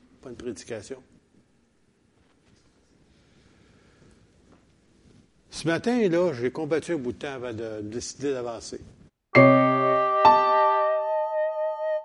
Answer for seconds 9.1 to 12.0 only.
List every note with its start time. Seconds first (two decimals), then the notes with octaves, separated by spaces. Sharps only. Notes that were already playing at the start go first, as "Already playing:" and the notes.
9.35 C3 G4 C#5 D#5 C7
10.25 A5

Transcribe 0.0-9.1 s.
pas une prédication. Ce matin, là, j'ai combattu un bout de temps avant de décider d'avancer.